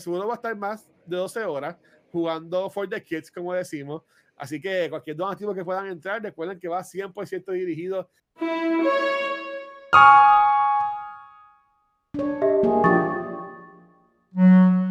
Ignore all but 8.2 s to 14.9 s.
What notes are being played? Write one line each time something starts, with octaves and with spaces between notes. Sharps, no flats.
E4
C#5
G#5 C#6 D#6 F6
D4 C#5
G4 D#5 E5
A#3 G#4
F3 D4 G4 C#6 D#6 A6
F#3